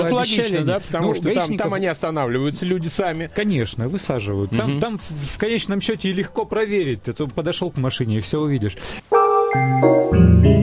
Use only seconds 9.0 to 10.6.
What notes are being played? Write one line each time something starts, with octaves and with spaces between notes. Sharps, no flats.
G#4 A#4 G5 D6 E6
C3 G5 C7
D#4 E4 F#4 A#4 C#5
E2 A2 F3 G3
C#3 G3 G#3 E4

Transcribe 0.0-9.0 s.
мы обещали... Логично, да, потому ну, что гаишников... там, там они останавливаются, люди сами. Конечно, высаживают. Угу. Там, там в конечном счете легко проверить. Ты подошел к машине и все увидишь.